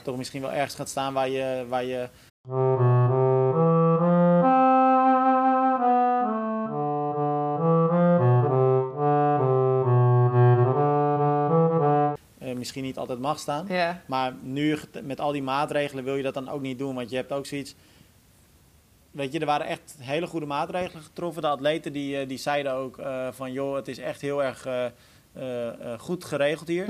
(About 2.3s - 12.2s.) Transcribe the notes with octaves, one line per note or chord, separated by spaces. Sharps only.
C3
B2
C3
E3
F3
C4
B3
A3
D3
D3
E3
F3
B2
D3
C3
D3
C3
B2
B2
B2
C3
D3
D3
E3
E3
D3